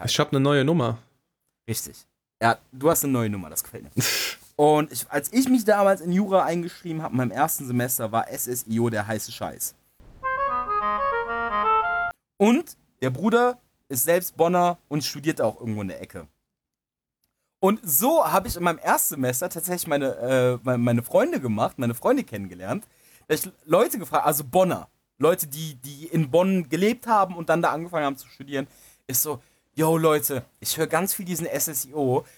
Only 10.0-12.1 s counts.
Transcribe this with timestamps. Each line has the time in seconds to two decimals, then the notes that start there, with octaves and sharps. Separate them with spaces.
10.24 C5
10.38 C#5
10.49 B3
10.68 G#4
10.81 G#3
10.98 C#5
11.12 A#4
11.28 A#3
11.50 G#3
11.64 A4
11.83 F5